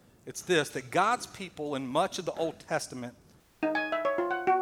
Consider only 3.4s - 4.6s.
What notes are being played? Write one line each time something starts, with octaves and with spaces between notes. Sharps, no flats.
D#4
G#5
E5
C#5
F4
F#5
F#4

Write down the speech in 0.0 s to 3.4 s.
It's this that God's people in much of the Old Testament